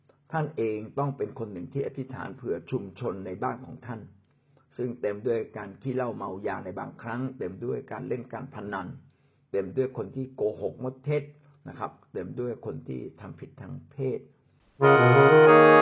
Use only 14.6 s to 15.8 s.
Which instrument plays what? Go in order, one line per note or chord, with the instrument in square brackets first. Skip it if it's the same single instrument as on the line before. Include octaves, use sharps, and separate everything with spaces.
[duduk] C#3 [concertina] F4 A#4 D#5 F#5
[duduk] B2
C#3
D#3
[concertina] A#3 D#4 G#4 C#5 G#5